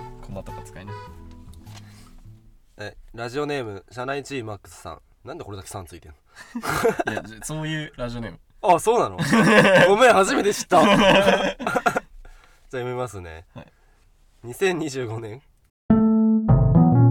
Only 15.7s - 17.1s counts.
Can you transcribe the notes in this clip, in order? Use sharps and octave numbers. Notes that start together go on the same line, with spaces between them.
A3
G1 A2 C3 D#3
E3 F#3 B3
A#2 C#4